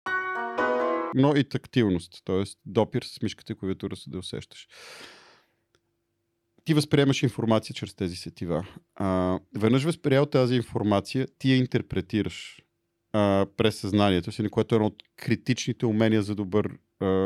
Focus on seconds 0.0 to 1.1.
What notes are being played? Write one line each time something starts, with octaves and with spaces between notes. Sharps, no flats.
F#4 C#6 F#6 A#6
A#3 F#5
B3 D#4 F4 F#4 G#4 B4
E4 C5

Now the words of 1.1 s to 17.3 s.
Но и тактилност, т.е. допир с мишката и клавиатура, за да усещаш. Ти възприемаш информация чрез тези сетива. А, веднъж възприял тази информация, ти я интерпретираш а, през съзнанието си, което е едно от критичните умения за добър.